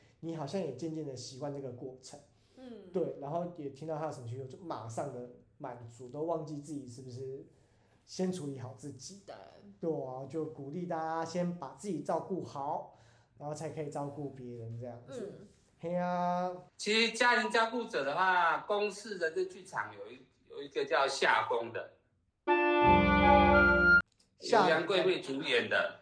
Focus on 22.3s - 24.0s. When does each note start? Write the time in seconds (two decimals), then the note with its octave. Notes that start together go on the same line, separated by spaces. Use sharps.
22.48 D4 F4 A5
22.82 C2 F2
23.22 F3 G#5
23.52 F6